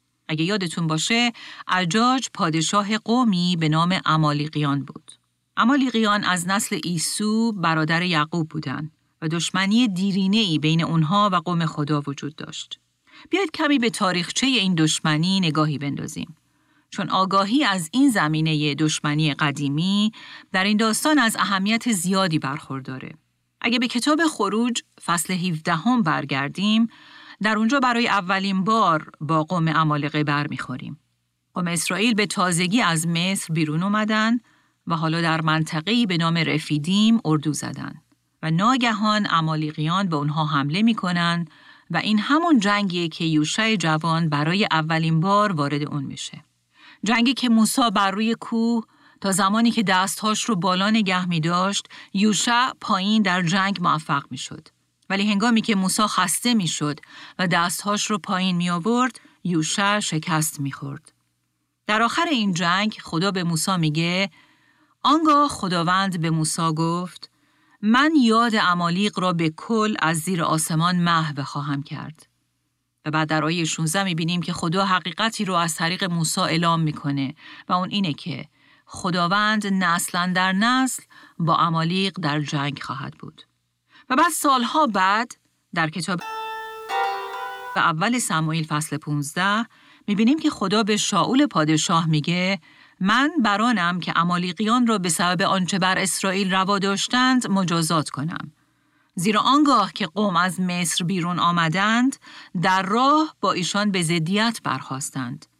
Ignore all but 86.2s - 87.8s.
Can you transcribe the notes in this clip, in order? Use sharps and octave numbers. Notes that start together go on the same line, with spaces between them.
A4
F#4 G4 A#4 B4
G4
B4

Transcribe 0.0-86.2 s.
اگه یادتون باشه، عجاج پادشاه قومی به نام امالیقیان بود. امالیقیان از نسل ایسو برادر یعقوب بودند و دشمنی دیرینه ای بین اونها و قوم خدا وجود داشت. بیاید کمی به تاریخچه این دشمنی نگاهی بندازیم. چون آگاهی از این زمینه دشمنی قدیمی در این داستان از اهمیت زیادی برخورداره. اگه به کتاب خروج فصل 17 هم برگردیم، در اونجا برای اولین بار با قوم امالقه برمیخوریم. قوم اسرائیل به تازگی از مصر بیرون اومدن و حالا در منطقه‌ای به نام رفیدیم اردو زدن و ناگهان امالیقیان به اونها حمله می‌کنن و این همون جنگیه که یوشع جوان برای اولین بار وارد اون میشه. جنگی که موسی بر روی کوه تا زمانی که دستهاش رو بالا نگه می داشت، یوشع پایین در جنگ موفق می شد. ولی هنگامی که موسی خسته می شد و دستهاش رو پایین می آورد، یوشع شکست می خورد. در آخر این جنگ خدا به موسی میگه آنگاه خداوند به موسی گفت من یاد امالیق را به کل از زیر آسمان محو خواهم کرد. و بعد در آیه 16 می‌بینیم که خدا حقیقتی رو از طریق موسی اعلام می‌کنه و اون اینه که خداوند نسلا در نسل با امالیق در جنگ خواهد بود. و بعد سالها بعد در کتاب